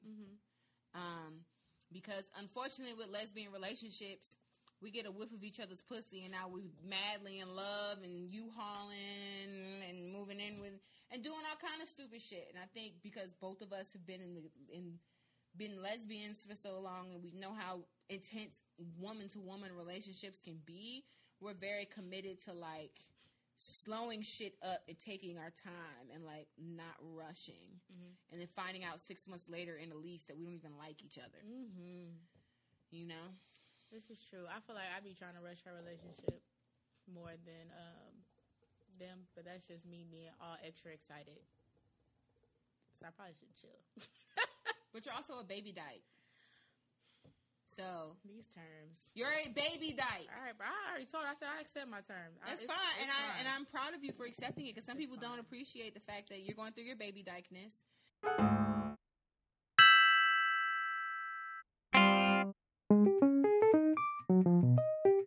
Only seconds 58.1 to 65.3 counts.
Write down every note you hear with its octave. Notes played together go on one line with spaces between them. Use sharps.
G#4 A4 F#5
D2 G#2
E6 G6 G#6 B6 E7 F#7
G3 C4 F4
G#3
G4
C#4
G#4
A4
D#4
D6
F#3
F3
B2
D#5
G4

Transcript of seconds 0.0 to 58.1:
Mm-hmm. Um, because unfortunately, with lesbian relationships, we get a whiff of each other's pussy, and now we're madly in love and you hauling and moving in with and doing all kind of stupid shit. And I think because both of us have been in the in been lesbians for so long and we know how intense woman to woman relationships can be, we're very committed to like slowing shit up and taking our time and like not rushing Mm-hmm. and then finding out six months later in a lease that we don't even like each other Mm-hmm. you know This is true. I feel like I'd be trying to rush her relationship more than um, them, but that's just me being all extra excited. So I probably should chill. but you're also a baby dyke so These terms. you're a baby dyke All right, but I already told her. I said I accept my terms. I- That's it's- fine, it's and I and I'm proud of you for accepting it because some It's people don't appreciate the fact that you're going through your baby dykeness,